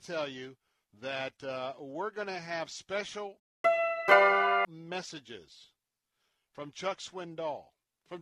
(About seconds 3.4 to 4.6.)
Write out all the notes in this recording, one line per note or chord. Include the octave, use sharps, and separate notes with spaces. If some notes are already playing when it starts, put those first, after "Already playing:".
E5
G3 B4 D5 F5